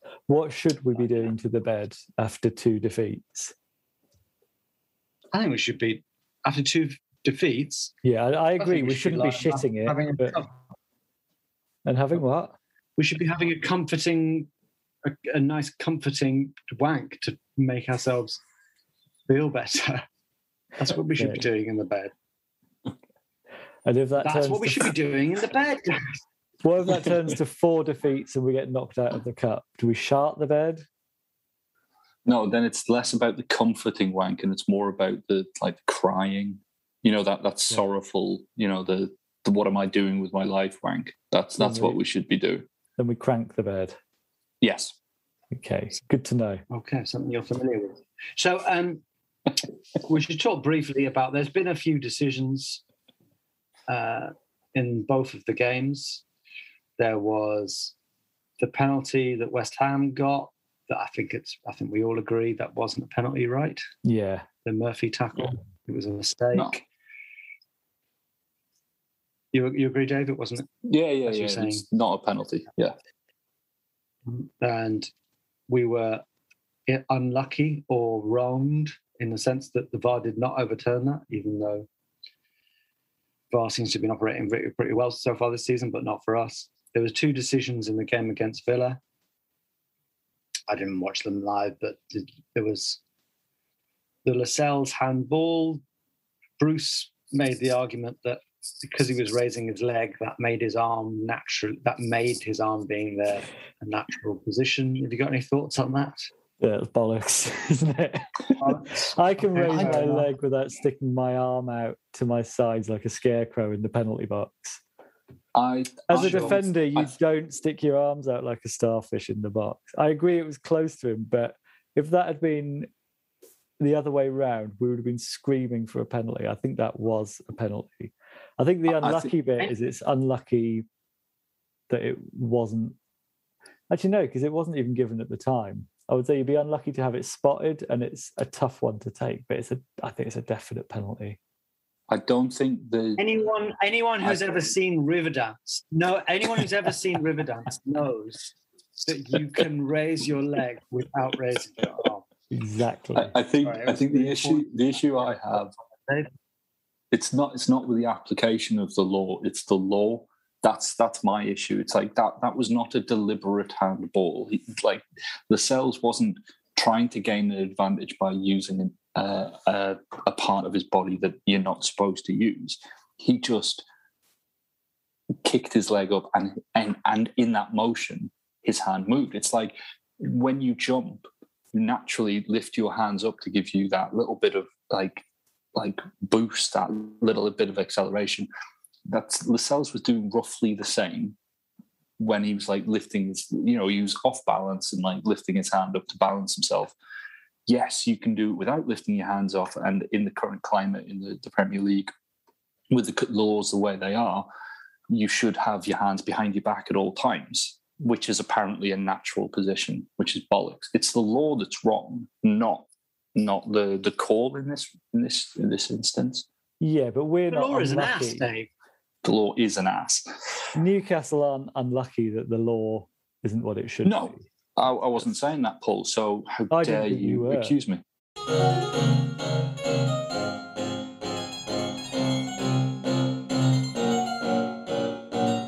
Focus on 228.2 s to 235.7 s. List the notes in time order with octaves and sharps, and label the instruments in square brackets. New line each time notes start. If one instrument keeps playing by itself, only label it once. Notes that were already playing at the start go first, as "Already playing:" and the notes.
[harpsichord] G#4
C3 D#3 A#3 C#4 A#4
F#4
F4
G#4
C3 D#3 A#3 C#4 A#4
C3 D#3 A#3 C#4
C#5
C3 D#3 A#3 C#4 C5
D#5
G#2 F3 C4 F5
G#2 F3 C4
G#2 F3 C4
G#5
G#5
G#2 F3 C4 C6
C#6
G#5
A#5
C2 C3 F3 C4 C6
C#6
C6
C#6
F#5
C2 C3 F3 C4 G#5
C2 C3 F3 C4
C2 C3 F3 C4 C6
A#5
C6
C6
A#1 A#2 F#3 A#5
F#5
F5
A#1 A#2 F#3
A#1 A#2 F#3
A#1 A#2 F#3
A#5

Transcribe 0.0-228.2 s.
What should we be doing to the bed after two defeats? I think we should be, after two defeats, Yeah, I, I agree. We, we should shouldn't like be shitting having a it. But, and having what? We should be having a comforting, a, a nice comforting wank to make ourselves feel better. That's what we should be doing in the bed. And if that That's what we should be doing in the bed. what if that turns to four defeats and we get knocked out of the cup? Do we shart the bed? no, then it's less about the comforting wank and it's more about the like the crying. You know that that sorrowful. You know the the what am I doing with my life wank. That's that's what we should be doing. Then we crank the bed. Yes. Okay, good to know. Okay, something you're familiar with. So, um, we should talk briefly about. There's been a few decisions uh, in both of the games. There was the penalty that West Ham got. That I think it's. I think we all agree that wasn't a penalty, right? Yeah, The Murphy tackle. It was a mistake. No. You you agree, Dave? It wasn't. it? Yeah, yeah, As yeah. you're saying. It's not a penalty. Yeah. and we were unlucky or wronged in the sense that the VAR did not overturn that, even though VAR seems to have been operating pretty, pretty well so far this season, but not for us. There was two decisions in the game against Villa. I didn't watch them live, but there was the Lascelles handball. Bruce made the argument that because he was raising his leg, that made his arm natural. That made his arm being there a natural position. Have you got any thoughts on that? yeah, it's bollocks, isn't it? I can raise Okay, my fair enough. leg without sticking my arm out to my sides like a scarecrow in the penalty box. I As I a don't- defender, you I- don't stick your arms out like a starfish in the box. I agree it was close to him, but if that had been the other way round, we would have been screaming for a penalty. I think that was a penalty. I think the I- I unlucky think- bit is it's unlucky that it wasn't. Actually, no, because it wasn't even given at the time. I would say you'd be unlucky to have it spotted, and it's a tough one to take. But it's a, I think it's a definite penalty. I don't think the Anyone, anyone who's I- ever seen Riverdance, no, anyone who's ever seen Riverdance knows that you can raise your leg without raising your arm. Exactly. I, I think Sorry, I think the really issue the issue I have Dave? It's not it's not with the application of the law it's the law. That's that's my issue. It's like that that was not a deliberate handball. He- like Lascelles wasn't trying to gain an advantage by using uh, a, a part of his body that you're not supposed to use. He just kicked his leg up and and and in that motion his hand moved. It's like when you jump you naturally lift your hands up to give you that little bit of like like boost, that little bit of acceleration. That Lascelles was doing roughly the same when he was like lifting his, you know, he was off balance and like lifting his hand up to balance himself. Yes, you can do it without lifting your hands off. And in the current climate in the, the Premier League, with the laws the way they are, you should have your hands behind your back at all times, which is apparently a natural position, which is bollocks. It's the law that's wrong, not not the the call in this in this in this instance. Yeah, but we're The not law is an ass, Dave. The law is an ass. Newcastle aren't unlucky that the law isn't what it should No, be. I, I wasn't saying that, Paul. So how I dare you you accuse me?